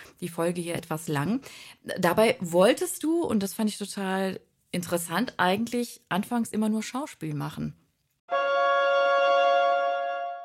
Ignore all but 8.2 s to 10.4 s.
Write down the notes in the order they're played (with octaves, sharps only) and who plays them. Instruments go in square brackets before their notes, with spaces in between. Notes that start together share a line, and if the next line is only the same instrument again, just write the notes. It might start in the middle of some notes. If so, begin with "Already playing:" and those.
[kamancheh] C#5 F5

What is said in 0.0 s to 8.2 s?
die Folge hier etwas lang. Dabei wolltest du, und das fand ich total interessant, eigentlich anfangs immer nur Schauspiel machen.